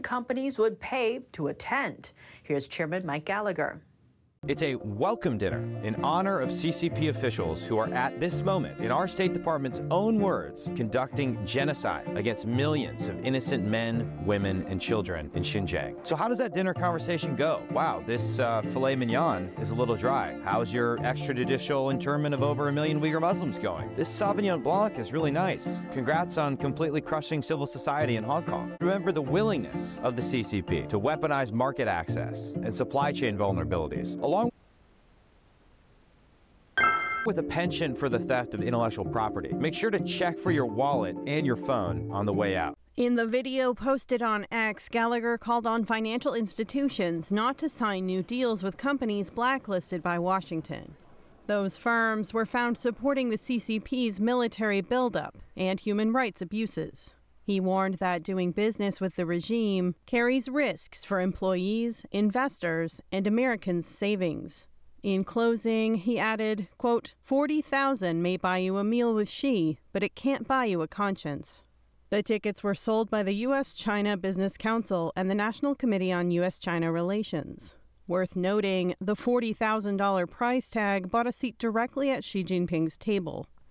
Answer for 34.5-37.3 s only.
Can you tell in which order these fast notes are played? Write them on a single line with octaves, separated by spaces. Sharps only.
G6 C7 E6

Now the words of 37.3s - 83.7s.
with a penchant for the theft of intellectual property. Make sure to check for your wallet and your phone on the way out. In the video posted on X, Gallagher called on financial institutions not to sign new deals with companies blacklisted by Washington. Those firms were found supporting the CCP's military buildup and human rights abuses. He warned that doing business with the regime carries risks for employees, investors, and Americans' savings. In closing, he added, quote, 40,000 may buy you a meal with Xi, but it can't buy you a conscience. The tickets were sold by the U.S. China Business Council and the National Committee on U.S. China Relations. Worth noting, the $40,000 price tag bought a seat directly at Xi Jinping's table,